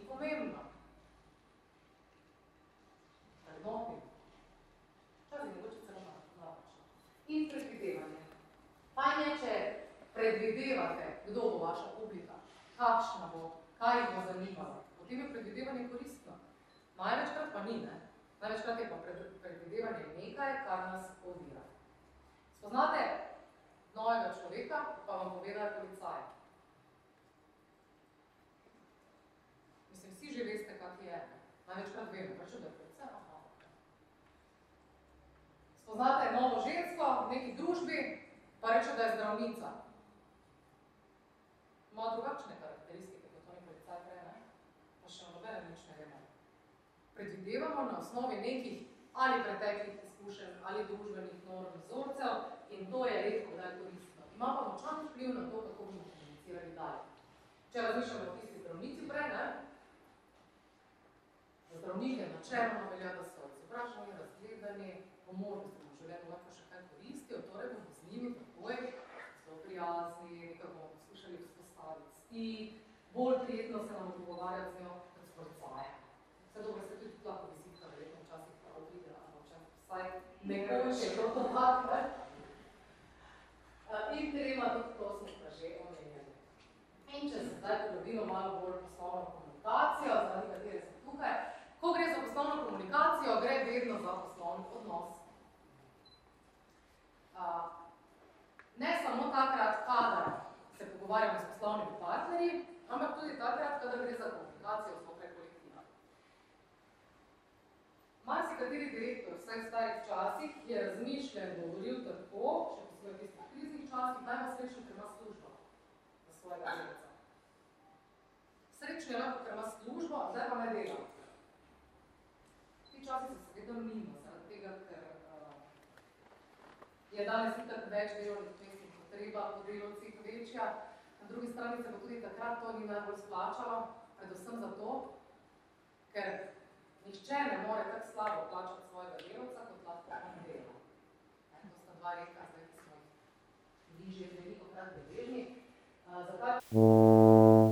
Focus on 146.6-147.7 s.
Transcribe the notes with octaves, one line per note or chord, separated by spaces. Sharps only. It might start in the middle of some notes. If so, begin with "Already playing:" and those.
A2